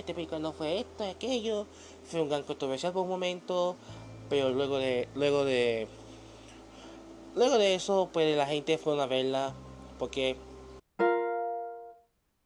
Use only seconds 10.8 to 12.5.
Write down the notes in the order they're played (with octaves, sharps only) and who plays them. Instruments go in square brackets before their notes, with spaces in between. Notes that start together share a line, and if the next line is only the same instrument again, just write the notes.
[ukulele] F4 A#4 F5